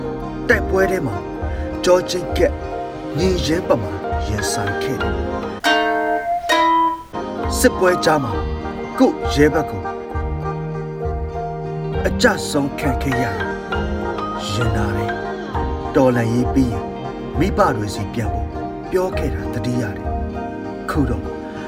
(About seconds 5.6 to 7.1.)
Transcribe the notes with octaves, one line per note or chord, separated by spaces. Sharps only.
A3 D#4 F5 G6
E4 D#5